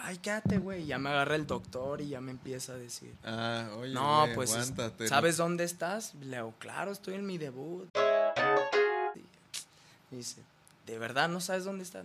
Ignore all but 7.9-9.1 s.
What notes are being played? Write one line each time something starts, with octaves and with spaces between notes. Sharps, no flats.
G#3 E4 C#5
C#3 D#4 F#5 A5
C#5
F4 F#4 G#4 F5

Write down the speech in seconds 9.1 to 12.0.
Y dice, ¿de verdad no sabes dónde estás?